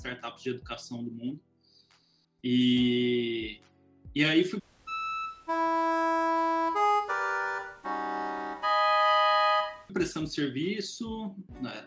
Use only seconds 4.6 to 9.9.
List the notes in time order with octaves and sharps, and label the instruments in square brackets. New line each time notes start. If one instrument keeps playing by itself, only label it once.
[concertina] E6
E4
G#4
[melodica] G4 A#4 B4 D5
G3 C#4 D#4 F#4
D#5 G#5 B5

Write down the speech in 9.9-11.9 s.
prestando serviço né,